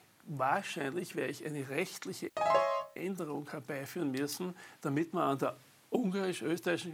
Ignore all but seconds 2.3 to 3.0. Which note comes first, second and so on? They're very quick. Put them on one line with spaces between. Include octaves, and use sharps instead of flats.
D#5 G#5 E5 C6 C#5